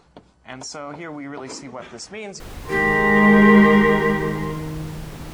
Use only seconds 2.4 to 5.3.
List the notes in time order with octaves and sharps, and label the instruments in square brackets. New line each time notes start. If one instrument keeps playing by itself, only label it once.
[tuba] D#3 [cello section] G#3 [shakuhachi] G4 [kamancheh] A#4 C6